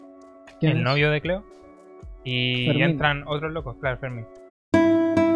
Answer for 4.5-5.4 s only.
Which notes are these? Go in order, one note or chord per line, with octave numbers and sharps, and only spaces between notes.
E4
E4